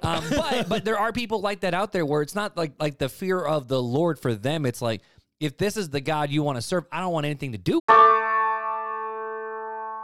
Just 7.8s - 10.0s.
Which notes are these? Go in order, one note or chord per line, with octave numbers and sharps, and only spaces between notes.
A3 A5 D6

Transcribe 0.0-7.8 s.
Um, but but there are people like that out there where it's not like like the fear of the Lord for them. It's like if this is the God you want to serve, I don't want anything to do